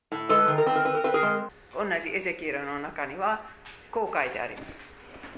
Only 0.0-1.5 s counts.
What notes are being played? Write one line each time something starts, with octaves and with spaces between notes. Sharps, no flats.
A2
G#3 A4 B4
D#3
A#4
C4 B4
A#4
C4 B4
A#4
C4 B4
G#4 A#4
G#3